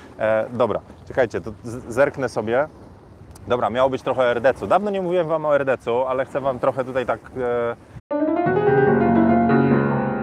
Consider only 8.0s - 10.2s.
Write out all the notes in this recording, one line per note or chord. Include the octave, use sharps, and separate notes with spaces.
D4
D#4
E4
F4
E1 F#4
G#4
C#3 G4
G4
F#1 F#4
F4
F#1
E4
F#1 F4
C#3 F#4
C#2
C3